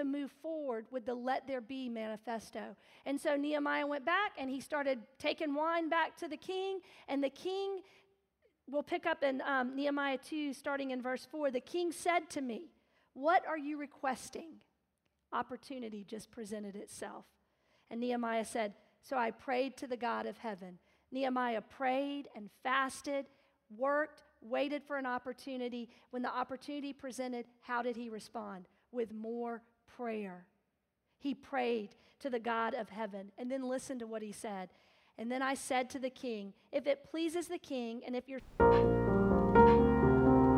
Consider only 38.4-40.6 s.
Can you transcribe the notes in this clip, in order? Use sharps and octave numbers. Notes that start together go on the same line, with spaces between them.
A#1 A#4
A#1
G3
A#1
D2 A#4
C4
C3
C4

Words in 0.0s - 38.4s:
move forward with the Let There Be manifesto. And so Nehemiah went back and he started taking wine back to the king. And the king, we'll pick up in um, Nehemiah 2, starting in verse 4. The king said to me, What are you requesting? Opportunity just presented itself. And Nehemiah said, So I prayed to the God of heaven. Nehemiah prayed and fasted, worked, waited for an opportunity. When the opportunity presented, how did he respond? With more prayer. He prayed to the God of heaven. And then listen to what he said. And then I said to the king, If it pleases the king, and if your